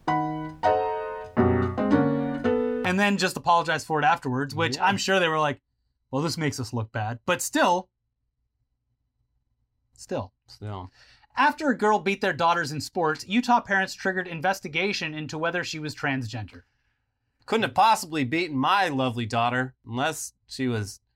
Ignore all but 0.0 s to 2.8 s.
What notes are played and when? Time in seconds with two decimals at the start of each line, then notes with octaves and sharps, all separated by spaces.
0.07 D#3 F#5 B5
0.63 A4 C5 D#5 F#5 A#5
1.37 F#2 B2 F#3 G3
1.78 G#3 C4
1.91 D3 A#3 C#4 D4
2.44 B3 A4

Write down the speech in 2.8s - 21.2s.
and then just apologized for it afterwards, which Yeah. I'm sure they were like, "Well, this makes us look bad," but still, still. so After a girl beat their daughters in sports, Utah parents triggered investigation into whether she was transgender. couldn't have possibly beaten my lovely daughter unless she was